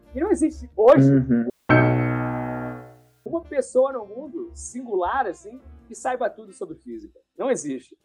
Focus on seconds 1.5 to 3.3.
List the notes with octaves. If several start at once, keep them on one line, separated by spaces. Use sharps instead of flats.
B1 B2 E6 G6 C#7